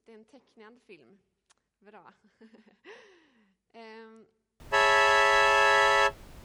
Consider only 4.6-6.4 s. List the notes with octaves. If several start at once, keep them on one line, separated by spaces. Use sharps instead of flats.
G#4 C#5 E5 A5 B5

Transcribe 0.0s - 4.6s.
Det är en tecknad film. Bra. eh,